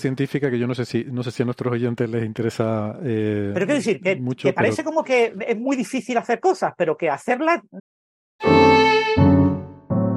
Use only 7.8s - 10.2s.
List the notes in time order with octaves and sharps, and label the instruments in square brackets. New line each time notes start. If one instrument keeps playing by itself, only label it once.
[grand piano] F#2 D#3 A3 C4 G4 [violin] A4
[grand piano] F#1 F#2 D3 F#3
A2 F#3 C4